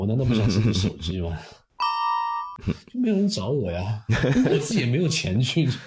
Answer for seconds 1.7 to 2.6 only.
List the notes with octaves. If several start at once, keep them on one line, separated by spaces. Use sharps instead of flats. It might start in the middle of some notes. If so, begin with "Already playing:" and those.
A#5 B5 D6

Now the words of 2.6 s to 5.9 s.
就没有人找我呀，我自己也没有钱去